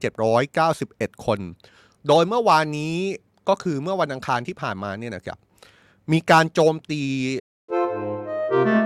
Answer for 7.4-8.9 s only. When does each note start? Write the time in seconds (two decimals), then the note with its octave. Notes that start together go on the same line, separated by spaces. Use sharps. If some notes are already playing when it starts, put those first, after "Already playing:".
7.71 F4 A4 C5
7.88 G#2
8.26 D#5
8.50 C3 F4 G4 A#4
8.65 G#3 A3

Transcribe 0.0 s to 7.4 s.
5,791 คน โดยเมื่อวานนี้ก็คือเมื่อวันอังคารที่ผ่านมาเนี่ยนะครับมีการโจมตี